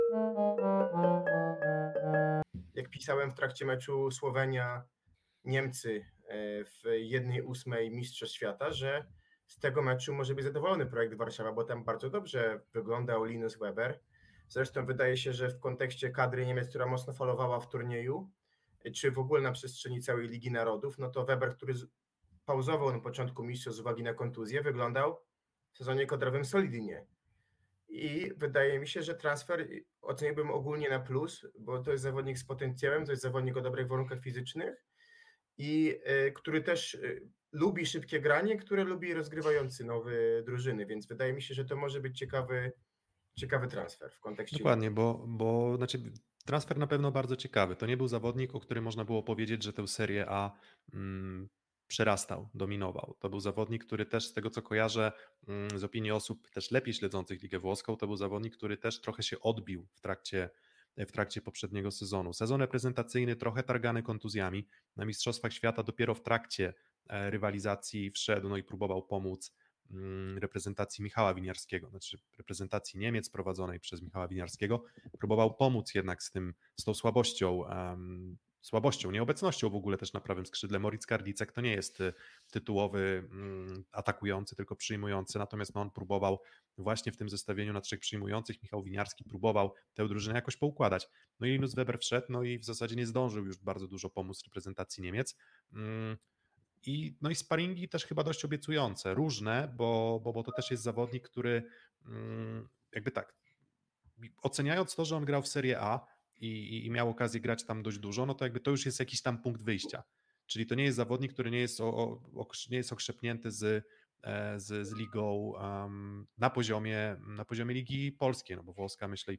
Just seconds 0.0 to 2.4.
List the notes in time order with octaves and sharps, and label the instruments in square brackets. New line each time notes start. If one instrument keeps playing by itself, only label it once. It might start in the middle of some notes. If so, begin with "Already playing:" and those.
Already playing: [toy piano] A#4
[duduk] A3
G#3
[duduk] G3 [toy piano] B4
[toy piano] C5
[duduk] F3
[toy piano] C#5
[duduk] E3 [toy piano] D5
[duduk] D#3 [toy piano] D5
[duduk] D#3 [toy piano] C#5
[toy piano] D5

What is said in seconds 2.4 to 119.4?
jak pisałem w trakcie meczu Słowenia-Niemcy e, w jednej ósmej Mistrzostw Świata, że z tego meczu może być zadowolony projekt Warszawa, bo tam bardzo dobrze wyglądał Linus Weber. Zresztą wydaje się, że w kontekście kadry Niemiec, która mocno falowała w turnieju, czy w ogóle na przestrzeni całej Ligi Narodów, no to Weber, który pauzował na początku mistrzostw z uwagi na kontuzję, wyglądał w sezonie kodrowym solidnie. I wydaje mi się, że transfer oceniłbym ogólnie na plus, bo to jest zawodnik z potencjałem, to jest zawodnik o dobrych warunkach fizycznych i y, który też y, lubi szybkie granie, które lubi rozgrywający nowy drużyny, więc wydaje mi się, że to może być ciekawy, ciekawy transfer w kontekście. Dokładnie, bo, bo znaczy, transfer na pewno bardzo ciekawy. To nie był zawodnik, o którym można było powiedzieć, że tę serię A mm, przerastał, dominował. To był zawodnik, który też z tego co kojarzę mm, z opinii osób też lepiej śledzących Ligę Włoską, to był zawodnik, który też trochę się odbił w trakcie w trakcie poprzedniego sezonu. Sezon reprezentacyjny trochę targany kontuzjami. Na Mistrzostwach Świata dopiero w trakcie e, rywalizacji wszedł no i próbował pomóc reprezentacji Michała Winiarskiego, znaczy reprezentacji Niemiec prowadzonej przez Michała Winiarskiego, próbował pomóc jednak z tym, z tą słabością, em, słabością, nieobecnością w ogóle też na prawym skrzydle. Moritz Kardicek to nie jest y, tytułowy mm, atakujący, tylko przyjmujący, natomiast no, on próbował właśnie w tym zestawieniu na trzech przyjmujących, Michał Winiarski próbował tę drużynę jakoś poukładać. No i Linus Weber wszedł, no i w zasadzie nie zdążył już bardzo dużo pomóc reprezentacji Niemiec. Mm, i, no i sparingi też chyba dość obiecujące, różne, bo, bo, bo to też jest zawodnik, który mm, jakby tak, oceniając to, że on grał w Serie A i, i, miał okazję grać tam dość dużo, no to jakby to już jest jakiś tam punkt wyjścia. Czyli to nie jest zawodnik, który nie jest, o, o, nie jest okrzepnięty z, z, z ligą um, na, poziomie, na poziomie ligi polskiej, no bo włoska, myślę, i